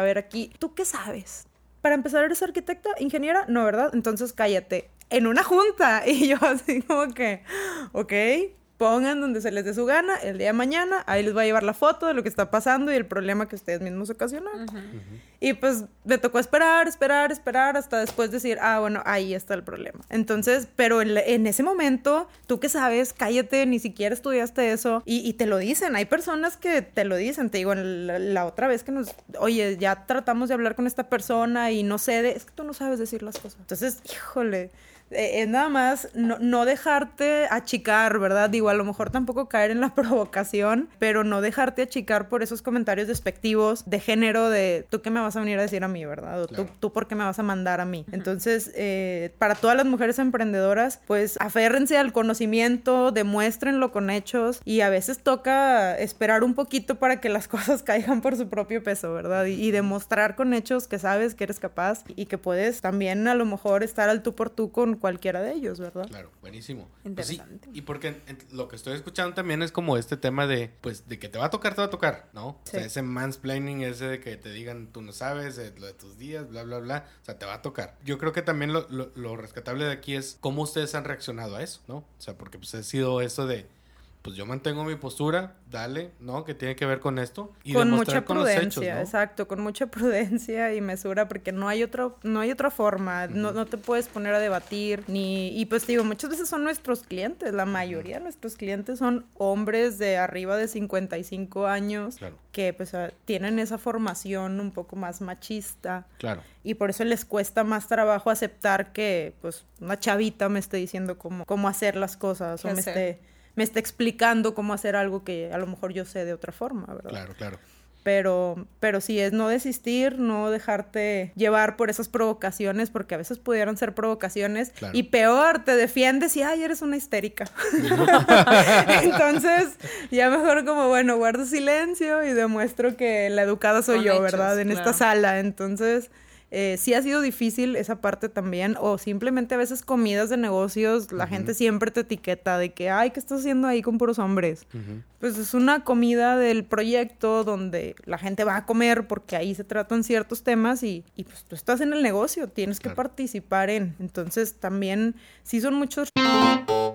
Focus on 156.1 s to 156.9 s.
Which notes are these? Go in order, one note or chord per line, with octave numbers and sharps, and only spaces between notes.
C4
A#3
A3
A#2 A#3
A2 A3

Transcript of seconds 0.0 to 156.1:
a haber aquí. ¿Tú qué sabes? Para empezar, ¿eres arquitecta? ¿Ingeniera? No, ¿verdad? Entonces cállate. En una junta. Y yo así como que, ok, pongan donde se les dé su gana el día de mañana, ahí les va a llevar la foto de lo que está pasando y el problema que ustedes mismos ocasionaron. Y pues me tocó esperar, esperar, esperar hasta después decir, ah, bueno, ahí está el problema. Entonces, pero en, ese momento, tú que sabes, cállate, ni siquiera estudiaste eso y, te lo dicen. Hay personas que te lo dicen, te digo, la, la, otra vez que nos, oye, ya tratamos de hablar con esta persona y no sé, es que tú no sabes decir las cosas. Entonces, híjole eh, es nada más no, no, dejarte achicar, ¿verdad? Digo, a lo mejor tampoco caer en la provocación, pero no dejarte achicar por esos comentarios despectivos de género de tú qué me vas a venir a decir a mí, ¿verdad? O tú, tú por qué me vas a mandar a mí. Entonces, eh, para todas las mujeres emprendedoras, pues aférrense al conocimiento, demuéstrenlo con hechos y a veces toca esperar un poquito para que las cosas caigan por su propio peso, ¿verdad? Y, y demostrar con hechos que sabes que eres capaz y que puedes también a lo mejor estar al tú por tú con cualquiera de ellos, ¿verdad? Claro, buenísimo. Pues Interesante. y porque lo que estoy escuchando también es como este tema de, pues, de que te va a tocar, te va a tocar, ¿no? O sea, ese mansplaining, ese de que te digan, tú no sabes, lo de tus días, bla, bla, bla, o sea, te va a tocar. Yo creo que también lo, lo rescatable de aquí es cómo ustedes han reaccionado a eso, ¿no? O sea, porque pues ha sido eso de pues yo mantengo mi postura, dale, ¿no? Que tiene que ver con esto. Y con mucha prudencia, exacto, con mucha prudencia y mesura, porque no hay otro, no hay otra forma, no, no, te puedes poner a debatir, ni, y pues digo, muchas veces son nuestros clientes, la mayoría de nuestros clientes son hombres de arriba de 55 años, que pues ah, tienen esa formación un poco más machista. Claro. Y por eso les cuesta más trabajo aceptar que, pues, una chavita me esté diciendo cómo, cómo hacer las cosas, o me esté me está explicando cómo hacer algo que a lo mejor yo sé de otra forma, ¿verdad? Claro, claro. Pero, pero sí es no desistir, no dejarte llevar por esas provocaciones, porque a veces pudieron ser provocaciones. Y peor, te defiendes y, ay, eres una histérica. Entonces, ya mejor como, bueno, guardo silencio y demuestro que la educada soy yo, ¿verdad? En esta sala. Entonces, eh, sí ha sido difícil esa parte también, o simplemente a veces comidas de negocios, la gente siempre te etiqueta de que, ay, ¿qué estás haciendo ahí con puros hombres? Pues es una comida del proyecto donde la gente va a comer porque ahí se tratan ciertos temas y, y pues tú estás en el negocio, tienes que Claro. participar en. Entonces también sí son muchos